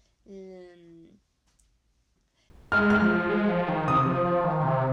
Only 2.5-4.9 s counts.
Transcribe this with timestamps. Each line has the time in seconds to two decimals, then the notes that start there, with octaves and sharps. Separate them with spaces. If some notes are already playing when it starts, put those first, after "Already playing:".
2.72 G#3 F6
2.90 F6
3.01 F3
3.29 G#3
3.48 F3
3.68 D#3
3.87 C3 D#6
4.06 F3
4.25 F3
4.44 D#3
4.60 D#3
4.63 C3